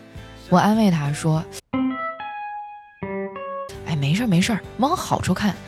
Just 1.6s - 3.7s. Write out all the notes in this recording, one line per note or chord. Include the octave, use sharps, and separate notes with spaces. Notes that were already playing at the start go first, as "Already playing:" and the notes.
C4
E5
G#5
G3
C#5